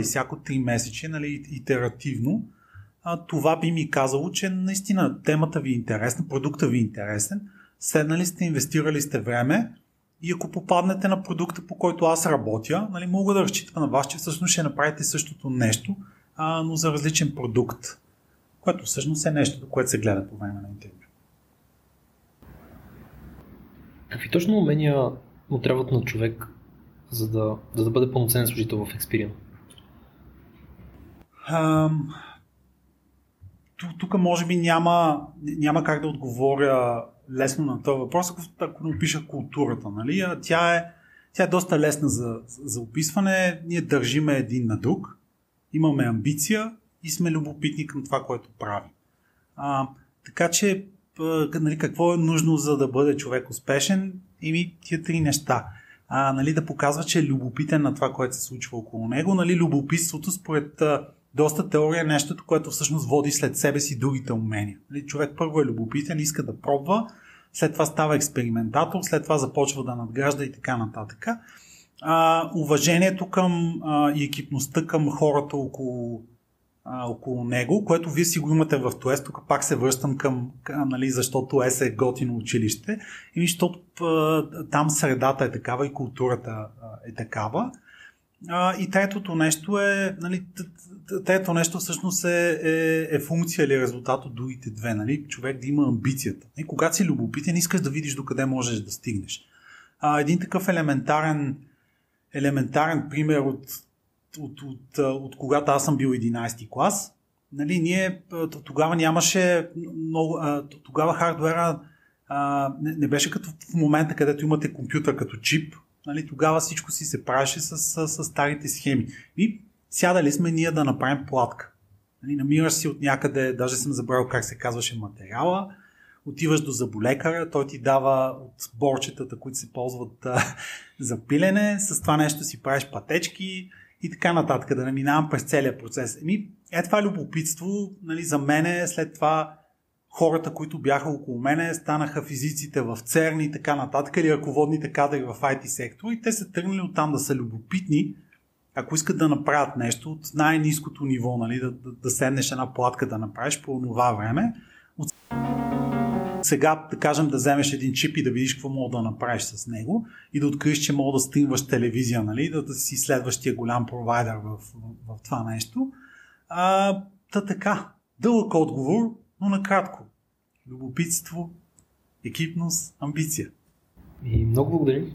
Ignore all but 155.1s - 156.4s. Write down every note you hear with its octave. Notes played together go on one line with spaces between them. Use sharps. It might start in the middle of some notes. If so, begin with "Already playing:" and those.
C#2 A#3
B3
C#3
A#3
C#3 B3
G3 A#3
F#3 G3